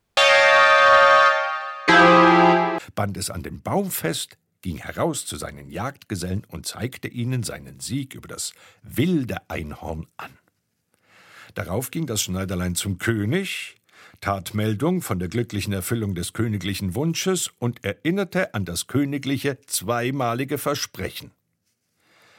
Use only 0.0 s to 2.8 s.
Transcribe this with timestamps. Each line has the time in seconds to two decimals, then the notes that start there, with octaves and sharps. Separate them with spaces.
0.17 C#5 D#5 F5 G5 A5
1.88 F3 E4 G4 G#4